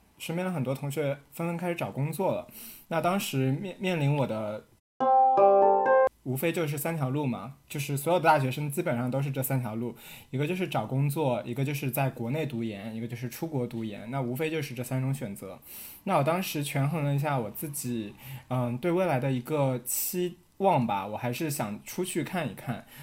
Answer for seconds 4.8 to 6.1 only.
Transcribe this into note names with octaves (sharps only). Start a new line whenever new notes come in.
C4
G3
A4
C5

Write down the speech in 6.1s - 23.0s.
无非就是三条路嘛，就是所有的大学生基本上都是这三条路，一个就是找工作，一个就是在国内读研，一个就是出国读研。那无非就是这三种选择。那我当时权衡了一下我自己，嗯，对未来的一个期望吧，我还是想出去看一看，